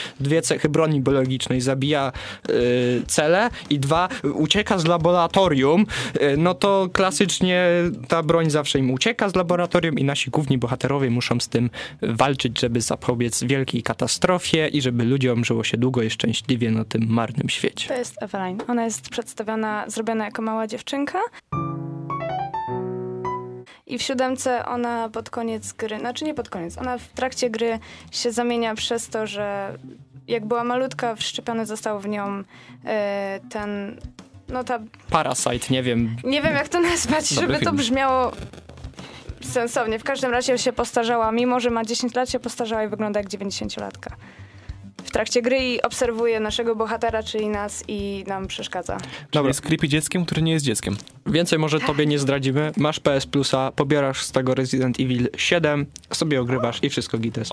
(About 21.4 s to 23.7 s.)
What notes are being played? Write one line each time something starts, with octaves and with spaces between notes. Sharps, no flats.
C#3 E3 D6
C#6
E5
F#5
G5
A5
B2 F#3
B5